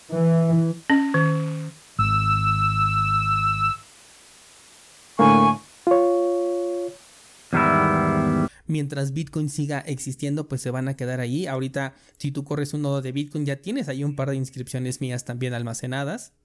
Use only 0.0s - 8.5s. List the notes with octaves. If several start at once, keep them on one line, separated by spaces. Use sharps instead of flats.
E3
C#4
D#3
G#1 E6
A2 D3 A#3 G#5 C#6
F4 C#5
E2 G#2 D#3 G3 B3 E4